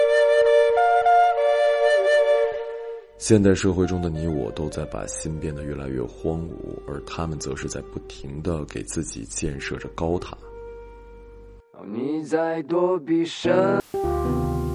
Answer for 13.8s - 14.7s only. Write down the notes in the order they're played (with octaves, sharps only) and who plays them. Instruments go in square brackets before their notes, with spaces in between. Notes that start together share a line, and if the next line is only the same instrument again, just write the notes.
[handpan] G4
[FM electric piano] D2 [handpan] F4
[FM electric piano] C3 D#3 B3
D2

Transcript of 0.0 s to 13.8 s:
现代社会中的你我，都在把心变得越来越荒芜，而他们则是在不停的给自己建设着高塔。你在躲避什